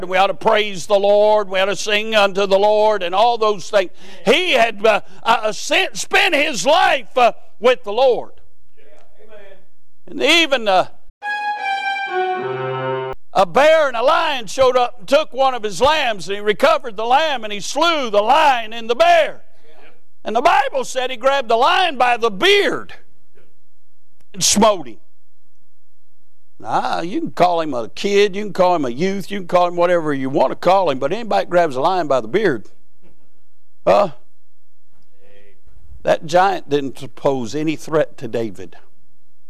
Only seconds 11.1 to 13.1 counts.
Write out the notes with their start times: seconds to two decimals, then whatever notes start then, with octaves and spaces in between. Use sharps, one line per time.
11.23 G#5
11.59 G5
12.09 F#4
12.40 C3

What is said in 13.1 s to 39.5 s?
a bear and a lion showed up and took one of his lambs, and he recovered the lamb, and he slew the lion and the bear. Yeah. And the Bible said he grabbed the lion by the beard and smote him. Nah, you can call him a kid, you can call him a youth, you can call him whatever you want to call him, but anybody grabs a lion by the beard, huh? That giant didn't pose any threat to David.